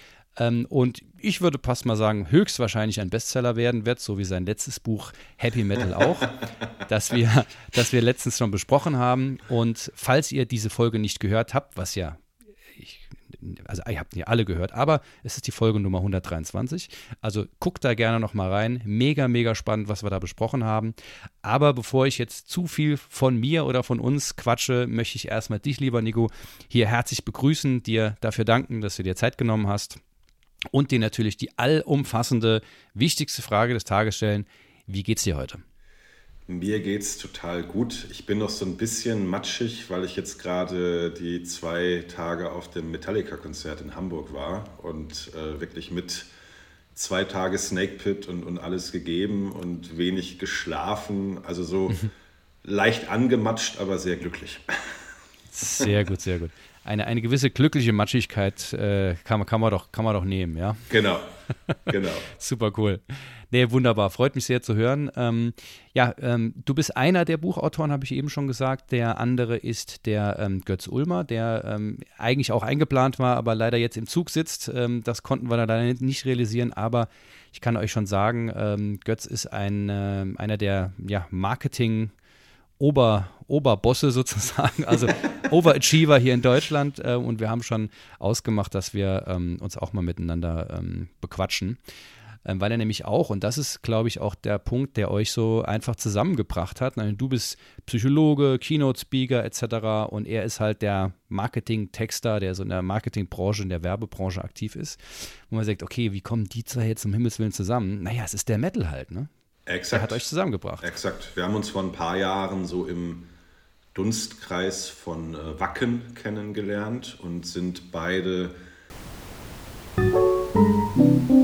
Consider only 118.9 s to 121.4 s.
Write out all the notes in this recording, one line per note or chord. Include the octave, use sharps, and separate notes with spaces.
A1 G2 F#4 D#6 A6
F#4 A4 C#5
G2 G#3 A4 A#5 B5
C3 E3 B3 D4
C4 D4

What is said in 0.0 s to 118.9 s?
Ähm, und ich würde fast mal sagen, höchstwahrscheinlich ein Bestseller werden wird, so wie sein letztes Buch Happy Metal auch, das wir, das wir letztens schon besprochen haben. Und falls ihr diese Folge nicht gehört habt, was ja ich, also ihr habt nie alle gehört, aber es ist die Folge Nummer 123. Also guckt da gerne noch mal rein. Mega, mega spannend, was wir da besprochen haben. Aber bevor ich jetzt zu viel von mir oder von uns quatsche, möchte ich erstmal dich, lieber Nico, hier herzlich begrüßen, dir dafür danken, dass du dir Zeit genommen hast und dir natürlich die allumfassende, wichtigste Frage des Tages stellen. Wie geht's dir heute? Mir geht's total gut. Ich bin noch so ein bisschen matschig, weil ich jetzt gerade die zwei Tage auf dem Metallica-Konzert in Hamburg war und äh, wirklich mit zwei Tage Snake Pit und, und alles gegeben und wenig geschlafen. Also so leicht angematscht, aber sehr glücklich. Sehr gut, sehr gut eine, eine gewisse glückliche Matschigkeit äh, kann, kann, man doch, kann man doch nehmen, ja? Genau, genau. Super cool. Nee, wunderbar. Freut mich sehr zu hören. Ähm, ja, ähm, du bist einer der Buchautoren, habe ich eben schon gesagt. Der andere ist der ähm, Götz Ulmer, der ähm, eigentlich auch eingeplant war, aber leider jetzt im Zug sitzt. Ähm, das konnten wir leider nicht realisieren, aber ich kann euch schon sagen, ähm, Götz ist ein, äh, einer der ja, Marketing- Ober, Oberbosse sozusagen, also Overachiever hier in Deutschland. Äh, und wir haben schon ausgemacht, dass wir ähm, uns auch mal miteinander ähm, bequatschen. Ähm, weil er nämlich auch, und das ist, glaube ich, auch der Punkt, der euch so einfach zusammengebracht hat. Du bist Psychologe, Keynote-Speaker etc. Und er ist halt der Marketing-Texter, der so in der Marketingbranche, in der Werbebranche aktiv ist. Wo man sagt, okay, wie kommen die zwei jetzt um Himmels Willen zusammen? Naja, es ist der Metal halt, ne? Exakt. Er hat euch zusammengebracht. Exakt. Wir haben uns vor ein paar Jahren so im Dunstkreis von äh, Wacken kennengelernt und sind beide